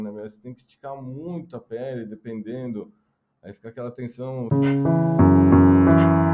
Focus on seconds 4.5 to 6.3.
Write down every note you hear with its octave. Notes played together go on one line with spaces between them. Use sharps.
C#3
E3
F#2
F#2
E3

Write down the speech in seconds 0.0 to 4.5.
Na verdade, você tem que esticar muito a pele, dependendo. Aí fica aquela tensão.